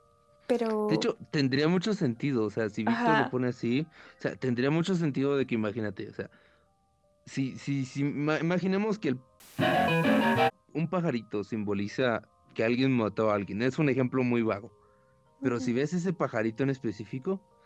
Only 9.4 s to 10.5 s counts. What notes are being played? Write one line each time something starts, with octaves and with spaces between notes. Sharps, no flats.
C3 F3 C#4 E4 D#5 F#5
F2 A3 C#5 F5 F#5
E3 B4
F#3 A3 C4 C#4 A4 D5
A#3 G4 C#5 A#5
B2 A#4 E5 G5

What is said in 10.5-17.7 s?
un pajarito simboliza que alguien mató a alguien, es un ejemplo muy vago, pero si ves ese pajarito en específico,